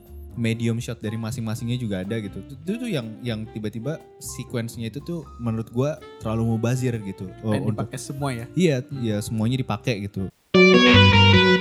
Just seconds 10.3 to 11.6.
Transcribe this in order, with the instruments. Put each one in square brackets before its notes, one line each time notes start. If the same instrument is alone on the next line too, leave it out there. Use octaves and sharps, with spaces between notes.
[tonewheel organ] F#3 [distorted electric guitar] D5
[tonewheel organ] B3 [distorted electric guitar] C#5
[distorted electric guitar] A#4
[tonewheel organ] G2 [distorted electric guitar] B4
[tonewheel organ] G2 [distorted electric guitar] A#4
[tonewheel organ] F#3 [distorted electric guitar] B4